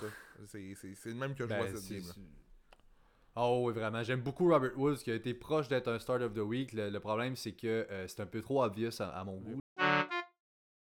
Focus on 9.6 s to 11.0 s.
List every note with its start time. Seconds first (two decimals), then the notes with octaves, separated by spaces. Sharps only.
9.78 D3 F#3 F#4
10.10 F4